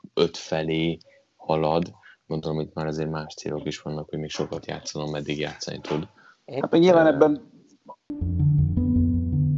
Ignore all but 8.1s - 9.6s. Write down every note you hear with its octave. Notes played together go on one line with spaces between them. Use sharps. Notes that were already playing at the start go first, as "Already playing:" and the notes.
Already playing: D4
F2
D3
F2
F2 B3
F2
F2
D3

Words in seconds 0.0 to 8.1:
felé halad. Gondolom, itt már azért más célok is vannak, hogy még sokat játszom, meddig játszani tud. Hát még nyilván ebben